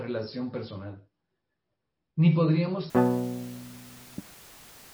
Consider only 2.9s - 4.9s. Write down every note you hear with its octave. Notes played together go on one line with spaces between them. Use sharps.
B2 F#3 B3 D#5 A5